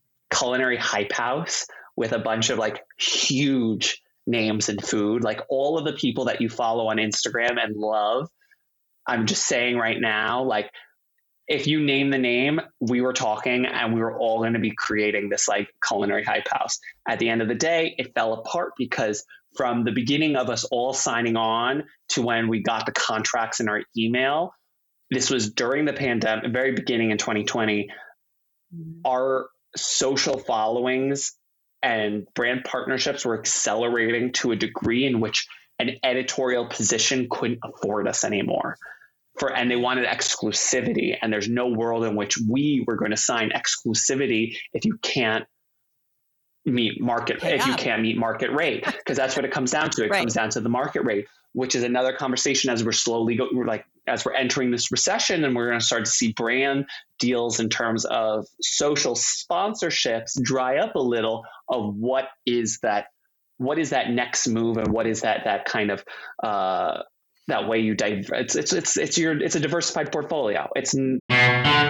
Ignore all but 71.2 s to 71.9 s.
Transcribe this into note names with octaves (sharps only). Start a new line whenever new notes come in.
B2
D3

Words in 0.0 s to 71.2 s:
culinary hype house with a bunch of like huge names and food. Like all of the people that you follow on Instagram and love, I'm just saying right now, like if you name the name, we were talking and we were all going to be creating this like culinary hype house. At the end of the day, it fell apart because from the beginning of us all signing on to when we got the contracts in our email, this was during the pandemic, very beginning in 2020. Mm-hmm. Our social followings and brand partnerships were accelerating to a degree in which an editorial position couldn't afford us anymore. For and they wanted exclusivity, and there's no world in which we were going to sign exclusivity if you can't meet market if you can't meet market rate because that's what it comes down to. It right. comes down to the market rate, which is another conversation as we're slowly go, we're like as we're entering this recession and we're going to start to see brand deals in terms of social sponsorships dry up a little of what is that what is that next move and what is that that kind of uh, that way you dive it's, it's it's it's your it's a diversified portfolio it's